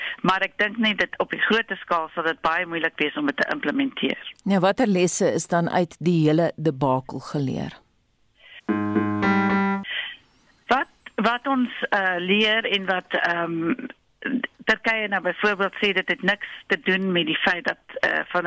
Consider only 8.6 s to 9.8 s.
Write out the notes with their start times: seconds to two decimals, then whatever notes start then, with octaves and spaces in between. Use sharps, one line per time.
8.69 G#2
8.96 G#2
9.22 G3
9.49 G3